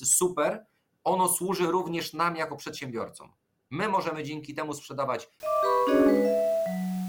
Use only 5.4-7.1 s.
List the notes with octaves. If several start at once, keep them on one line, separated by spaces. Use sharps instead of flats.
D#5 E5 D6
G4 B4 B5 C#6
C#4 D4 F#4 G#4 C#5 D#5
G#3 B4
E5
F#3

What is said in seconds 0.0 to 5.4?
super, ono służy również nam jako przedsiębiorcom. My możemy dzięki temu sprzedawać